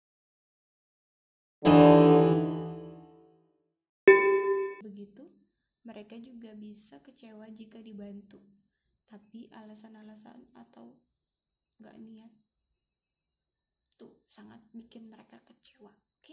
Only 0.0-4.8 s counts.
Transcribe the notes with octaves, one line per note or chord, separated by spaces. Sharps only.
D#2 D3 E3 D#5
G4